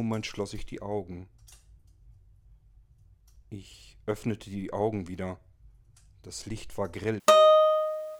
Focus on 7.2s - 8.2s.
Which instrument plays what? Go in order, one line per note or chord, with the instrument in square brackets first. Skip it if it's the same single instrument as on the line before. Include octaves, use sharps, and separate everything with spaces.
[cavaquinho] D#5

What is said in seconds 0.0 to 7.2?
Moment schloss ich die Augen. Ich öffnete die Augen wieder. Das Licht war grell.